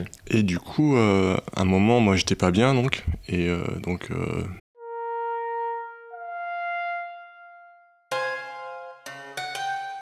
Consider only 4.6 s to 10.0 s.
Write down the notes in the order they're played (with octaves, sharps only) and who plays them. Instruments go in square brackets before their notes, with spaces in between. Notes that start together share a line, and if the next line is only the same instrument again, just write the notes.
[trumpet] A#4
F5
[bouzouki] C5 F5 G#5
C#3
F#5
G5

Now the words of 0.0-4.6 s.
Et du coup, euh, à un moment, moi, j'étais pas bien, donc. Et euh, donc, euh,